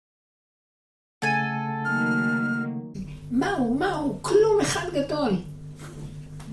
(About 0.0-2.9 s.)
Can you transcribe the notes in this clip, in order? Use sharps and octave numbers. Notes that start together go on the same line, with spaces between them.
C#3 A3 A4 F#5 G#5
D#3 F#3 A#3 F6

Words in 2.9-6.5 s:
לי, מה הוא, מה הוא, כלום אחד גדול.